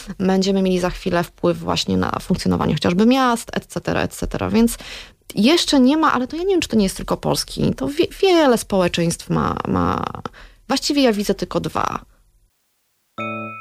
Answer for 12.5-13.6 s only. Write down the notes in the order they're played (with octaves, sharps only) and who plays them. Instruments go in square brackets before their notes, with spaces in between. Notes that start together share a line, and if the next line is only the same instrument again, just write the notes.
[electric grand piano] A2 D5 C#7 [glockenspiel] E6 D#7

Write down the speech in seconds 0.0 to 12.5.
Będziemy mieli za chwilę wpływ właśnie na funkcjonowanie chociażby miast, etc., etc. Więc jeszcze nie ma, ale to ja nie wiem, czy to nie jest tylko Polski. To wie, wiele społeczeństw ma, ma... Właściwie ja widzę tylko dwa